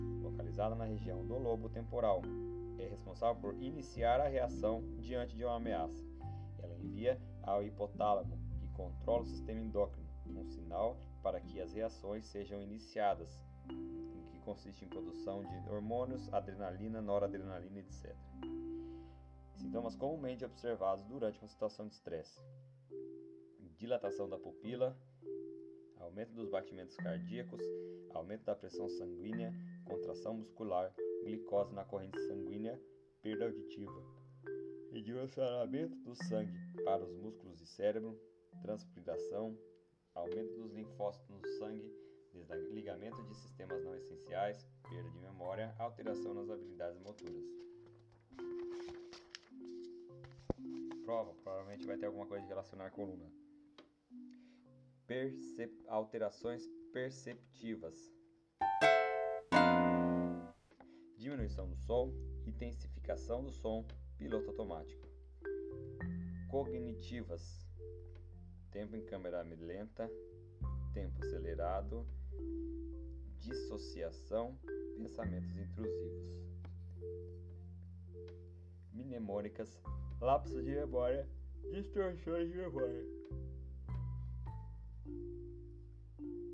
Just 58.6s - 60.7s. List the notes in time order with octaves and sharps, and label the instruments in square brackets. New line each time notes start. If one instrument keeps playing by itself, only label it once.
[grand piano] G5 A5
[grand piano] A4 [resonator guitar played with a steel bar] C5 E5 F#5
[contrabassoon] F2 [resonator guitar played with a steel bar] B3 D4 F5 [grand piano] D#5 A#5 C6